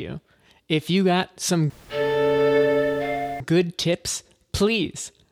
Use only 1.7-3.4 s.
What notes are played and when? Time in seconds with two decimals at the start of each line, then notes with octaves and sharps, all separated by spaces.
1.90 C#3 A4 D5
2.99 F5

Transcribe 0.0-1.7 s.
you, if you got some